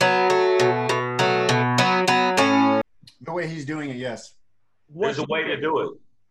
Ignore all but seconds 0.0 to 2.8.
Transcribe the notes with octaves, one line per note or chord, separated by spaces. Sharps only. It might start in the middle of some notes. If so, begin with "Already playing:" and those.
F#3 B3
A3
B2
B2
F#3 A3
B2
F#3 B3
F#3 B3
A2 C#4